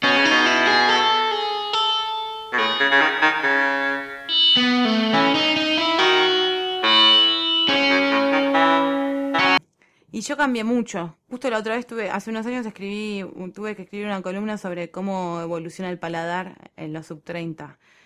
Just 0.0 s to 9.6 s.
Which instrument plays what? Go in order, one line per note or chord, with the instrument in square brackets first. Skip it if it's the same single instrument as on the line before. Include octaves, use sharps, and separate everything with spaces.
[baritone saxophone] B2 [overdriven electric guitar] C#4
[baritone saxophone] C#3
[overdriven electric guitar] D#4
[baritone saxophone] B2
[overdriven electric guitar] E4
G#4
A4
G#4
A4
[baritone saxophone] B2
[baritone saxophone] A2 [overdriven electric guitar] G#4
[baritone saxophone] C#3
C#3
D#3
D#3
C#3
[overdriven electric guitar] E4
B3
A3
[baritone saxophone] E3 [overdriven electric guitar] C#4
[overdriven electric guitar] D#4
D#4
E4
[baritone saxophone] D#3 [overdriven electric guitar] F#4
[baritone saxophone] A2 [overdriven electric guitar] E4
[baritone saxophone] G#2 [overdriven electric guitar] C#4
[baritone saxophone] F#2
A2
D#3
E3
E3
[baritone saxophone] F#3 [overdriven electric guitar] C#4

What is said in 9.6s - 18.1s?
y yo cambié mucho. Justo la otra vez tuve, hace unos años escribí, tuve que escribir una columna sobre cómo evoluciona el paladar en los sub 30.